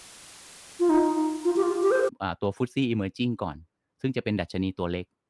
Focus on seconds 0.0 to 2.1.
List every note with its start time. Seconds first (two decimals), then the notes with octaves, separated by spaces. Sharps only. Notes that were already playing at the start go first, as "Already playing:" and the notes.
0.80 F4
0.90 D#4
1.45 F4
1.56 G4
1.63 F4
1.82 G4
1.91 C5